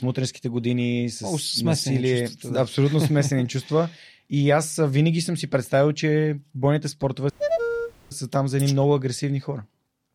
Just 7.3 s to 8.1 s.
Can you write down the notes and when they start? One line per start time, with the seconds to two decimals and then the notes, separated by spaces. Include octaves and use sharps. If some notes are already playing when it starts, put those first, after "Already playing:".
7.41 D5
7.50 E5
7.58 A#4